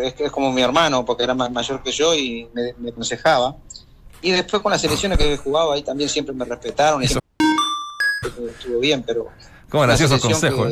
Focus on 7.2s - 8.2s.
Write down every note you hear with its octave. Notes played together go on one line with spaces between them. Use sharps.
D#4
D6
G#6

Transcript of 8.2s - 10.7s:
siempre estuvo bien, pero ¿Cómo graciosos consejos?